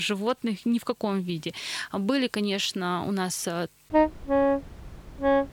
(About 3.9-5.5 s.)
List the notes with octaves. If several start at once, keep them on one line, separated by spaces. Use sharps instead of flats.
D#4
C#4
C#4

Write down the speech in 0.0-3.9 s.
животных, ни в каком виде. Были, конечно, у нас э,